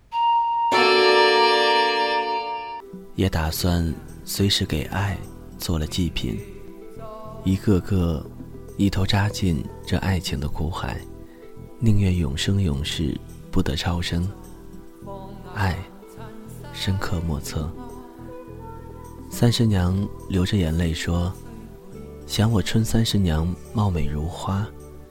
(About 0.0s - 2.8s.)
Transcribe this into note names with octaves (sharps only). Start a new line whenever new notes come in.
A#5
A#3 D4 F#4 A4 D5